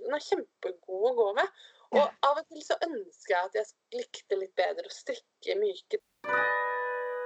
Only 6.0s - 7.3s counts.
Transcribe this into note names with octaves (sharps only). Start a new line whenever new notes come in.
B4 D5 D#5 G#5